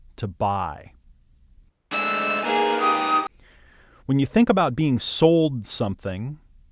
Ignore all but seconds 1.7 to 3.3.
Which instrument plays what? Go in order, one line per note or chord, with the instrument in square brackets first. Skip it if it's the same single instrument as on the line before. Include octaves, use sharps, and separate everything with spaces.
[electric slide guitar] G#3 A3 D4 [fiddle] E6
[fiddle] A#3 G#4 [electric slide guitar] D#4 B4 G#5
[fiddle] G4 [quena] D#6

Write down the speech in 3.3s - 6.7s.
When you think about being sold something,